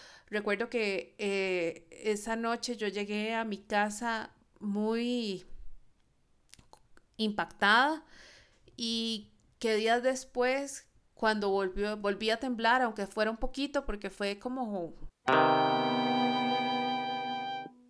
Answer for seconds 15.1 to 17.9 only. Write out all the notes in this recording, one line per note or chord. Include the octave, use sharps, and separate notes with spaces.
C3 D#3 B3 G5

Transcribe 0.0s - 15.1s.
Recuerdo que esa noche yo llegué a mi casa muy impactada y que días después, cuando volvió, volví a temblar, aunque fuera un poquito, porque fue como